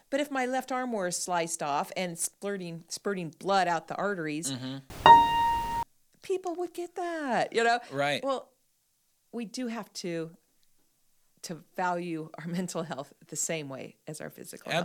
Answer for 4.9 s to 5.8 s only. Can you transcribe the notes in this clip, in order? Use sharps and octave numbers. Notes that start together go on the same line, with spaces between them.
A#5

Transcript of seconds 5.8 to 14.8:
people would get that you know Mm-hmm. Right. well we do have to to value our mental health the same way as our physical health.